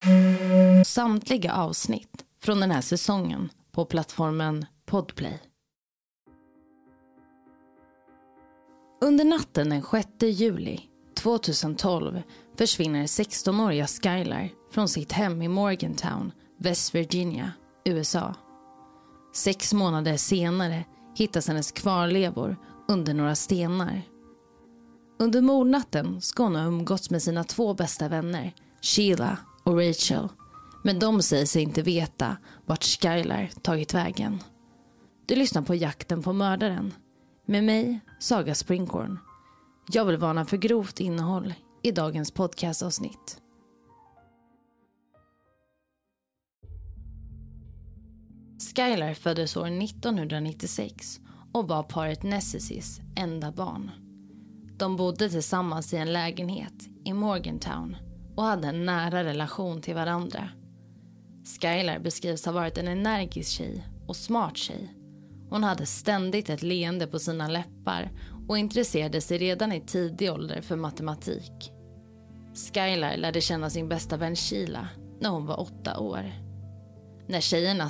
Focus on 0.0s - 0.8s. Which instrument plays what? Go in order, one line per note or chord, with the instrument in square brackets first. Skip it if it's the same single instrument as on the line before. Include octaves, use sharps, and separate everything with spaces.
[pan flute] F#3